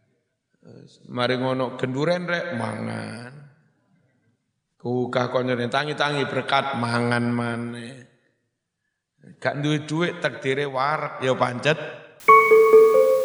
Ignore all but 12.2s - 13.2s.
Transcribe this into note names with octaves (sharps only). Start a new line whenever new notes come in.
A4 C#6 C#7
A4
A4
C5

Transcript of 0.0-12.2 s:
Mari ngono genduren rek mangan. Kuka konyonen tangi-tangi berkat mangan maneh. Gak duwe dhuwit takdire warak ya pancet